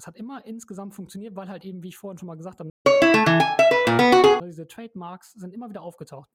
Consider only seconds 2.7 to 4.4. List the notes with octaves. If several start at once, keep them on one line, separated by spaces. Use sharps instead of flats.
C#5
E4
A3
E3
G#5
E5
B4
A#2
B3
F#4
G#4